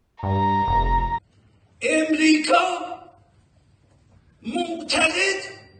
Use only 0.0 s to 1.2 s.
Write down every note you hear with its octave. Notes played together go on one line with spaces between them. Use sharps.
G2 A#5
F1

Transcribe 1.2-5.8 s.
امریکا معتقد